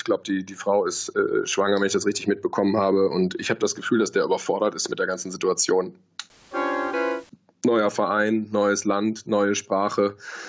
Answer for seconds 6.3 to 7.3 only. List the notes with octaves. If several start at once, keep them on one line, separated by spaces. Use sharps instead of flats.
C#4 D4 F4 G4 C5 C#5
C#4 E4 F4 B4 C5